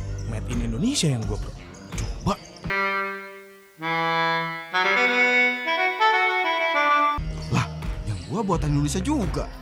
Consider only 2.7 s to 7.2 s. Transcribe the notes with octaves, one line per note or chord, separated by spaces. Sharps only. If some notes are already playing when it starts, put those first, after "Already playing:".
Already playing: G3
E3
F#3
G3
B3
B3
E4
F#4
A4
F#4
F#4
E4
E4
D4
D4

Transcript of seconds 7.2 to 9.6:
Lah, yang gue buatan Indonesia juga.